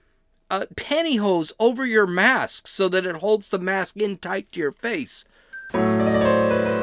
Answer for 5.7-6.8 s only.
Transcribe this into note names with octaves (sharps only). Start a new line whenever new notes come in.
A2 F#3 A3 C#5
D5
D#5
D5
C#5
C5
B4
B4